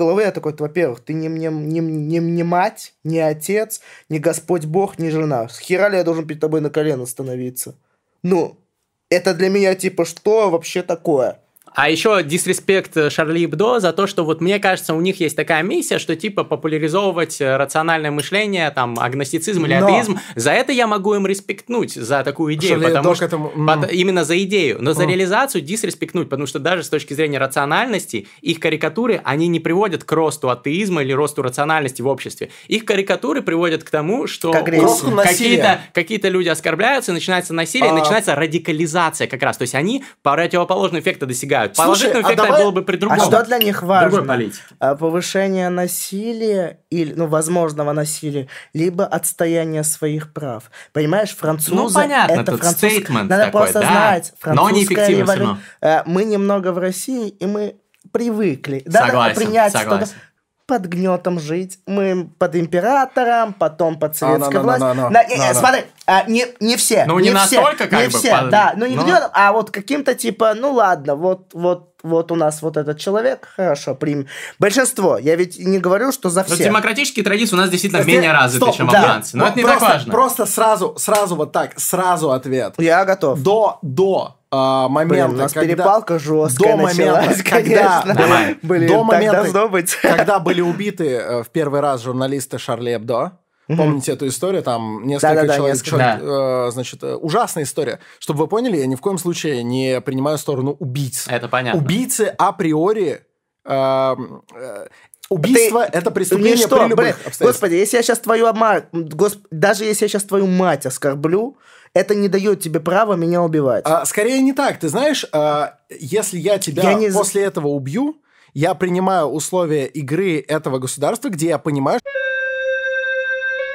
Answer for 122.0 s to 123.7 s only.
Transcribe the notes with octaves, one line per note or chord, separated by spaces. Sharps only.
C#5
C5
C#5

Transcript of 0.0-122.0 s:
голове я такой, во-первых, ты не, не, не, не, не мать, не отец, не Господь Бог, не жена. С хера ли я должен перед тобой на колено становиться? Ну, это для меня типа, что вообще такое? А еще дисреспект Шарли Бдо за то, что вот мне кажется, у них есть такая миссия, что типа популяризовывать рациональное мышление, там, агностицизм или Но... атеизм. За это я могу им респектнуть, за такую идею, Шарли потому что этому... под, именно за идею. Но за mm. реализацию дисреспектнуть, потому что даже с точки зрения рациональности, их карикатуры, они не приводят к росту атеизма или росту рациональности в обществе. Их карикатуры приводят к тому, что какие-то какие люди оскорбляются, начинается насилие, а... начинается радикализация как раз. То есть они противоположный эффекта достигают достигают. Положительный эффект а давай... было бы при другом. А что для них важно? А, повышение насилия или, ну, возможного насилия, либо отстояние своих прав. Понимаешь, французы... Ну, понятно, это тут француз... стейтмент Надо такой, просто да. знать. Но неэффективно револю... Э, мы немного в России, и мы привыкли. Согласен, да, принять согласен. Что под гнетом жить. Мы под императором, потом под советской а, властью. No, no, no, no, no, смотри, а, не, не все. Ну, не, не все, настолько, как не бы. все, Под... да, ну не но... гнетом, а вот каким-то типа, ну ладно, вот, вот, вот у нас вот этот человек, хорошо, примем. Большинство, я ведь не говорю, что за всех. Но демократические традиции у нас действительно Здесь- менее развиты, стоп, чем да. во Франции. Но это не просто, так важно. Просто сразу, сразу вот так, сразу ответ. Я готов. До, до а, момента, Блин, у нас когда... перепалка жесткая до момента, началась, когда- конечно. Давай. Блин, до момента, когда были убиты э, в первый раз журналисты Шарли Эбдо, Помните эту историю? Там несколько Да-да-да, человек, несколько. человек, э, значит, э, ужасная история. Чтобы вы поняли, я ни в коем случае не принимаю сторону убийц. Это понятно. Убийцы априори э, э, Убийство Ты- это преступление что, при любых блин. Господи, если я сейчас твою мать, даже если я сейчас твою мать оскорблю, это не дает тебе права меня убивать. А, скорее не так. Ты знаешь, а, если я тебя Я не после этого убью, я принимаю условия игры этого государства, где я понимаю,